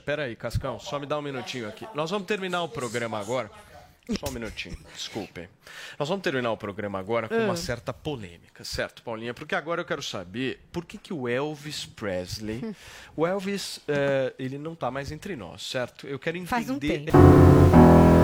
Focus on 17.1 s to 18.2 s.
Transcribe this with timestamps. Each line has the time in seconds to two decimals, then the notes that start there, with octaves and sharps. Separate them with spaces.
17.14 F#1 F2 D3 F#4
17.73 E1 E2 B2